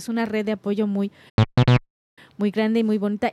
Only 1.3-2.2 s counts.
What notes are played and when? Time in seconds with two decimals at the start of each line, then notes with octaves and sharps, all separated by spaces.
1.38 A2
1.57 B2
1.68 B2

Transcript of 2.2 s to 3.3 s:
muy grande y muy bonita.